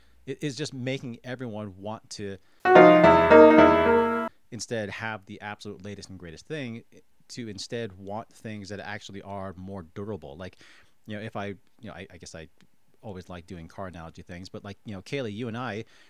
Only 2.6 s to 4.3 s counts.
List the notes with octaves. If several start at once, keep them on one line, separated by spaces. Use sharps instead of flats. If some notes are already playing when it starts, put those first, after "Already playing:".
F#4
F3 D#4 F4
E2 E4
A#3 D#4
D#4
E2 E4
A#3